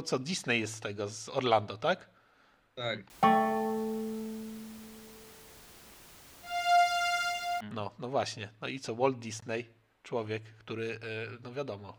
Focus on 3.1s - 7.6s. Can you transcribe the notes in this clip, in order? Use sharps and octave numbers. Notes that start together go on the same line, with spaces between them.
A3 G5 C#6
F5